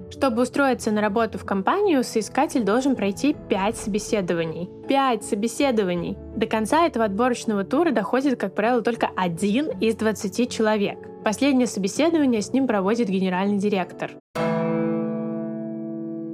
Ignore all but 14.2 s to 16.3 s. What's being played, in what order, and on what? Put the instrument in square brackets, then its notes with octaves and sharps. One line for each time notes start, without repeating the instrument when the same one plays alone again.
[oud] D2 E3 G3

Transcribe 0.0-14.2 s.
Чтобы устроиться на работу в компанию, соискатель должен пройти 5 собеседований. 5 собеседований! До конца этого отборочного тура доходит, как правило, только один из 20 человек. Последнее собеседование с ним проводит генеральный директор.